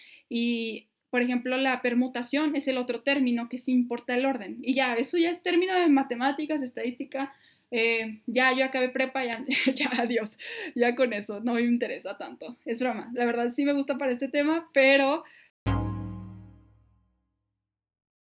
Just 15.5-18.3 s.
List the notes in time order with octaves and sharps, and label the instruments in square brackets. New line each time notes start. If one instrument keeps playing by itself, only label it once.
[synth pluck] B1 G#2 C#4 C6